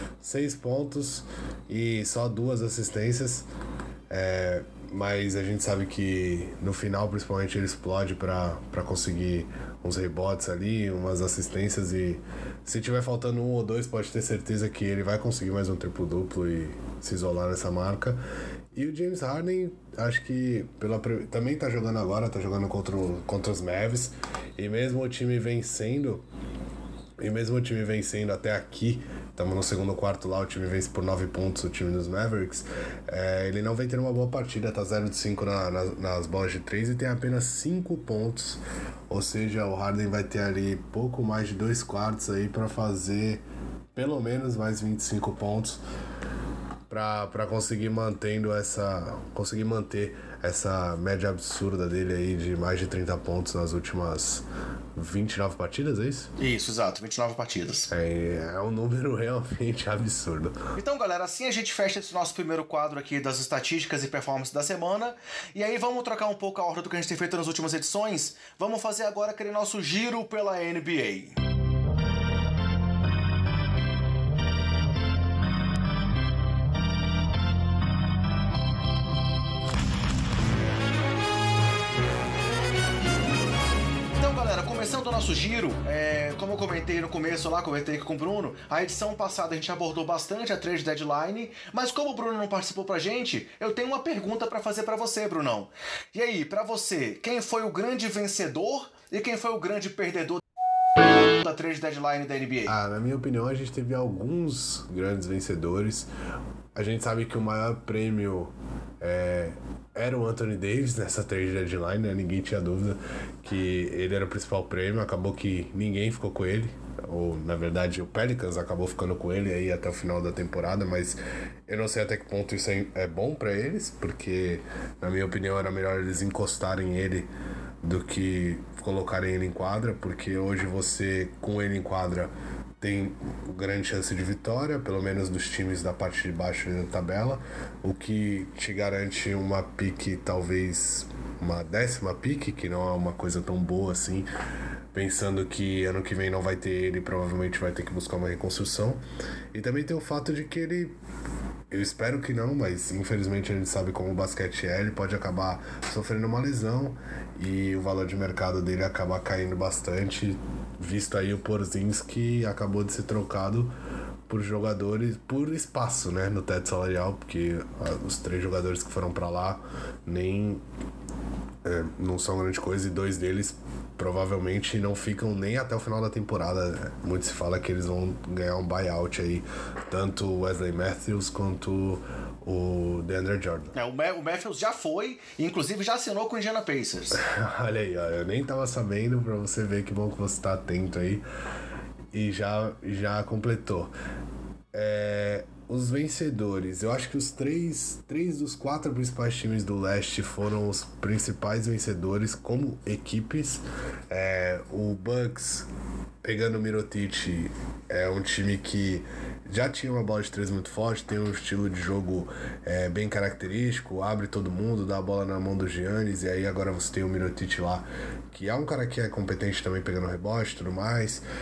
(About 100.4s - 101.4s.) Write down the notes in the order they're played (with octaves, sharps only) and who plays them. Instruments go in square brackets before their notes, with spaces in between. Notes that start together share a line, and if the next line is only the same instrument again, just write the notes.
[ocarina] F#5
[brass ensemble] A1 D#4 C#5 [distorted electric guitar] E3 [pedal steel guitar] A4 D6 F#6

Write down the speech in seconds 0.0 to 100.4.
6 pontos e só duas assistências. É, mas a gente sabe que no final, principalmente, ele explode para conseguir uns rebotes ali, umas assistências. E se tiver faltando um ou dois, pode ter certeza que ele vai conseguir mais um triplo-duplo e se isolar nessa marca. E o James Harden, acho que pela, também tá jogando agora, tá jogando contra, contra os Mavs. E mesmo o time vencendo, E mesmo o time vencendo até aqui, estamos no segundo quarto lá, o time vence por 9 pontos, o time dos Mavericks. É, ele não vem tendo uma boa partida, tá 0 de 5 na, na, nas bolas de 3 e tem apenas 5 pontos. Ou seja, o Harden vai ter ali pouco mais de 2 quartos aí para fazer pelo menos mais 25 pontos para conseguir mantendo essa conseguir manter essa média absurda dele aí de mais de 30 pontos nas últimas 29 partidas, é isso? Isso, exato, 29 partidas. É, é um número realmente absurdo. Então, galera, assim a gente fecha esse nosso primeiro quadro aqui das estatísticas e performance da semana. E aí vamos trocar um pouco a ordem do que a gente tem feito nas últimas edições. Vamos fazer agora aquele nosso giro pela NBA. Nosso giro, é, como eu comentei no começo lá, comentei com o Bruno, a edição passada a gente abordou bastante a trade deadline, mas como o Bruno não participou pra gente, eu tenho uma pergunta para fazer para você, Brunão. E aí, para você, quem foi o grande vencedor e quem foi o grande perdedor